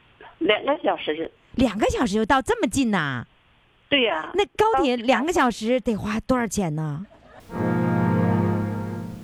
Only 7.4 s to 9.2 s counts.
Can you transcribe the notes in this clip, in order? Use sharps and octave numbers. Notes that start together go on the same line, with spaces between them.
G#2 B2 F3 A#3